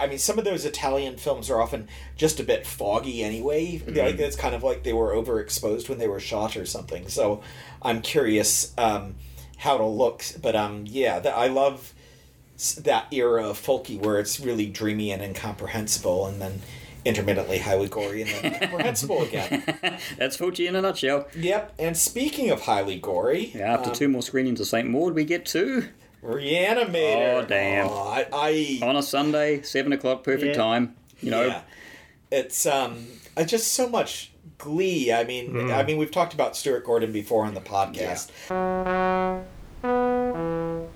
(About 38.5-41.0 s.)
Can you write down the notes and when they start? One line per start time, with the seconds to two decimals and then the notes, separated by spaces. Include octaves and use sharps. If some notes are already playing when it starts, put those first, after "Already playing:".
Already playing: F#3
38.86 F#3
39.84 B3
40.34 E3